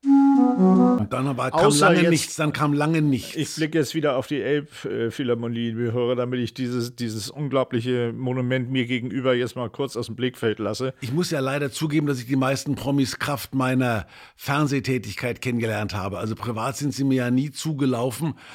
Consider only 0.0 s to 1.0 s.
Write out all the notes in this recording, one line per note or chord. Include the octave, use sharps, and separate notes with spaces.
C#4
B3
F#3
B3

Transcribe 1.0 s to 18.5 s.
und dann aber kam Außer lange jetzt- nichts, dann kam lange nichts. Ich blicke jetzt wieder auf die Elbphilharmonie, liebe Hörer, damit ich dieses, dieses unglaubliche Monument mir gegenüber jetzt mal kurz aus dem Blickfeld lasse. Ich muss ja leider zugeben, dass ich die meisten Promis Kraft meiner Fernsehtätigkeit kennengelernt habe. Also privat sind sie mir ja nie zugelaufen,